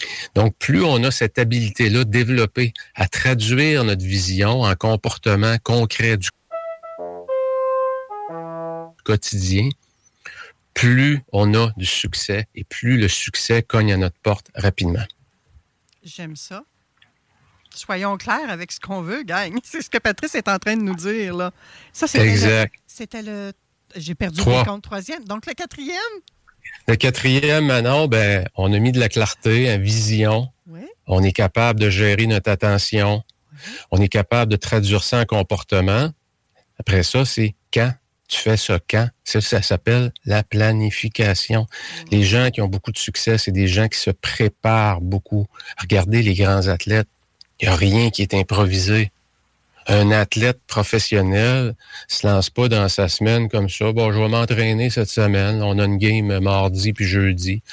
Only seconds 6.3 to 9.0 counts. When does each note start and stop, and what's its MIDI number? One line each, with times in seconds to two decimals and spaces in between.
6.52 6.73 76
6.83 6.94 76
6.99 7.19 41
7.29 8.02 72
8.10 8.26 68
8.29 8.83 52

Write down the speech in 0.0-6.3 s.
Donc, plus on a cette habileté-là développée à traduire notre vision en comportement concret du